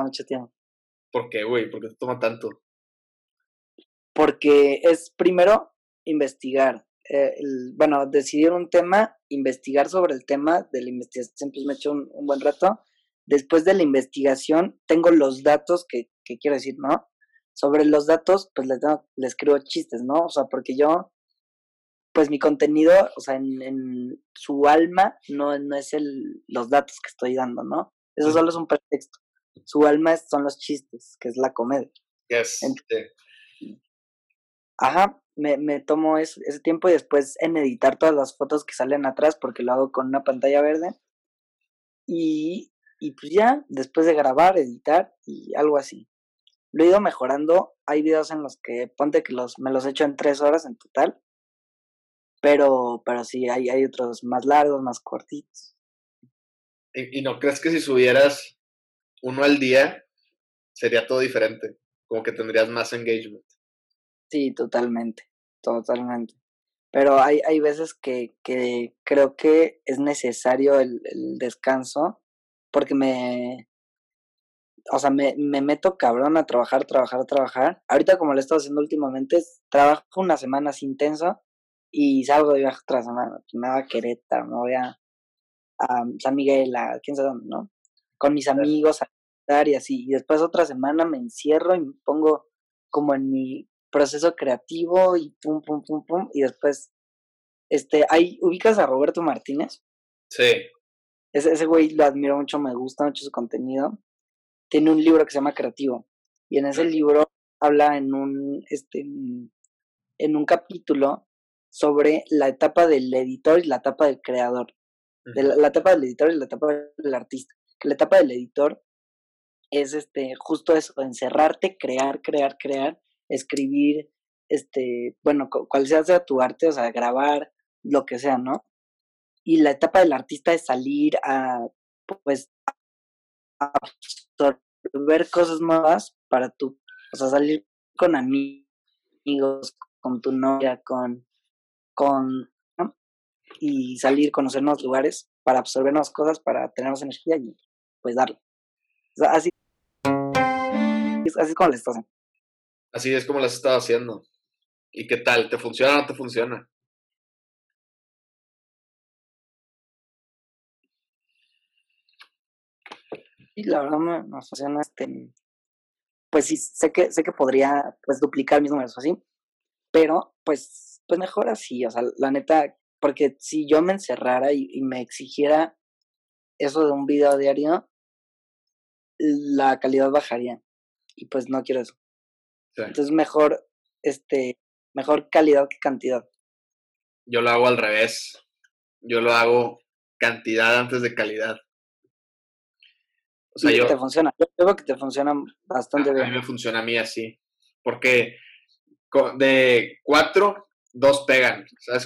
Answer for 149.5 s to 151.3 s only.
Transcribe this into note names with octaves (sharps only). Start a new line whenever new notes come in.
C#3
C4 C5
A3 D4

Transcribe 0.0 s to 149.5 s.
mucho tiempo. ¿Por qué, güey? ¿Por qué te toma tanto? Porque es primero investigar, eh, bueno, decidir un tema, investigar sobre el tema de la investigación, pues me he hecho un, buen rato. Después de la investigación, tengo los datos que, quiero decir, ¿no? Sobre los datos, pues les, escribo chistes, ¿no? O sea, porque yo, pues mi contenido, o sea, en, su alma no, no es el, los datos que estoy dando, ¿no? Eso solo es un pretexto. Su alma son los chistes, que es la comedia. Yes. ajá, me, me tomo ese, tiempo y después en editar todas las fotos que salen atrás porque lo hago con una pantalla verde. Y, y pues ya, después de grabar, editar y algo así. Lo he ido mejorando. Hay videos en los que ponte que los, me los he hecho en tres horas en total. pero, pero sí, hay, hay otros más largos, más cortitos. ¿Y, no crees que si subieras uno al día sería todo diferente? Como que tendrías más engagement. Sí, totalmente, totalmente. Pero hay, hay veces que, que creo que es necesario el, descanso porque me, o sea, me, me, meto cabrón a trabajar, trabajar, trabajar. Ahorita como lo he estado haciendo últimamente, trabajo unas semanas intenso y salgo de viaje otra semana. Me voy a Querétaro, me voy a, a San Miguel, a quién sabe dónde, ¿no? Con mis amigos a y así. Y después otra semana me encierro y me pongo como en mi proceso creativo y pum, pum, pum, pum. Y después, este, hay, ¿ubicas a Roberto Martínez? Sí. Ese, ese güey lo admiro mucho, me gusta mucho su contenido. Tiene un libro que se llama Creativo. Y en ese libro habla en un, este, en un capítulo sobre la etapa del editor y la etapa del creador. De la, etapa del editor y la etapa del artista. Que la etapa del editor es este, justo eso, encerrarte, crear, crear, crear, escribir, este, bueno, cual sea, sea tu arte, o sea, grabar, lo que sea, ¿no? Y la etapa del artista es salir a, pues, a absorber cosas nuevas para tu, o sea, salir con amigos, con tu novia, con con y salir, conocer nuevos lugares para absorber nuevas cosas, para tener más energía y pues darle. así,